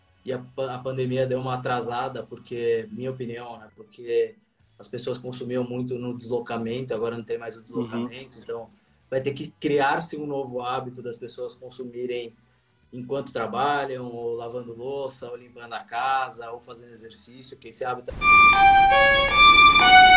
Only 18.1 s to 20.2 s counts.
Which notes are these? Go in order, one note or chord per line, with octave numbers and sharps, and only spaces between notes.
D6
G5
C#5
D6
F#5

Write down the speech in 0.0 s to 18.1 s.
E a, a pandemia deu uma atrasada, porque, minha opinião, né? Porque as pessoas consumiam muito no deslocamento, agora não tem mais o deslocamento, uhum. então vai ter que criar-se um novo hábito das pessoas consumirem enquanto trabalham, ou lavando louça, ou limpando a casa, ou fazendo exercício, que esse hábito